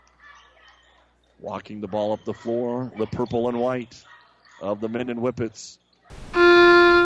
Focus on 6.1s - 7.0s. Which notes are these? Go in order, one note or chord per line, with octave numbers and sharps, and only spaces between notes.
F4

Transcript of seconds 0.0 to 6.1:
Walking the ball up the floor, the purple and white of the Minden Whippets.